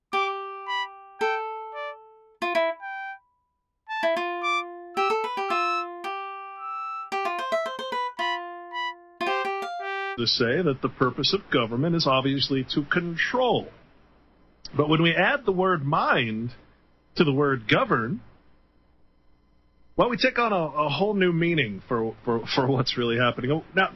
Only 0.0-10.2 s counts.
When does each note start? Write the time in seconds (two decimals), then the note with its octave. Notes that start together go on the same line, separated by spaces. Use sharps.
0.13 G4 D6
0.67 B5
1.20 A4 G5
1.74 D5
2.42 F4
2.55 E4
2.82 G5
3.89 A5
4.03 E4
4.17 F4
4.43 D6
4.97 G4 E6
5.10 A4
5.24 B4
5.37 G4
5.50 F4 E6
6.04 G4
6.59 E6
7.12 G4
7.25 F4
7.39 C5
7.52 E5
7.66 C5
7.79 C5
7.92 B4
8.19 F4 B5
8.73 B5
9.21 F4
9.26 G4 C5
9.45 G4
9.62 F5
9.81 G4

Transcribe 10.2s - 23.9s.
to say that the purpose of government is obviously to control. But when we add the word mind to the word govern, well, we take on a, a whole new meaning for, for, for what's really happening. Now,